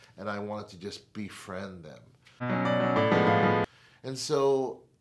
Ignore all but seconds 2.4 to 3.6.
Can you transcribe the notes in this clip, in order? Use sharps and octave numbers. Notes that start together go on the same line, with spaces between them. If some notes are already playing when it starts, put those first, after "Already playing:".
Already playing: B2
F#3 C#4
B2 D5
F#3 C#4
A2 D5
F3 G#3 B3
A2 F5
F3 G#3 B3